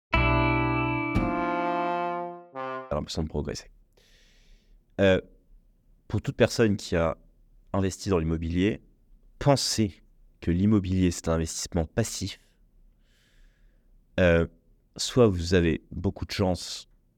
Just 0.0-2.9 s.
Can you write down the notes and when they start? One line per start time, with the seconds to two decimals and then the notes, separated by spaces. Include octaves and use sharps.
0.14 B1 D4 E4 G4
1.15 F3 B3 D#4
2.54 C3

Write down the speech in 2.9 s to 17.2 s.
as l'impression de progresser. Euh, pour toute personne qui a investi dans l'immobilier, pensez que l'immobilier c'est un investissement passif. Euh, soit vous avez beaucoup de chance,